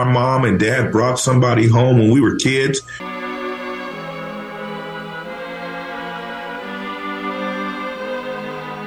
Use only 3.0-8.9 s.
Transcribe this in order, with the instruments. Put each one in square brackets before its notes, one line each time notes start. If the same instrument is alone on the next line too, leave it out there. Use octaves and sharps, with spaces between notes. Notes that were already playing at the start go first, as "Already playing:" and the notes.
Already playing: [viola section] F#3 B3 D4 C#5
E3 G#3 C4
B4
F3 A#3 C#4 C5
B4
G3 B3 D4
C5
D#3 G#3 B3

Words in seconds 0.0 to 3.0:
mom and dad brought somebody home when we were kids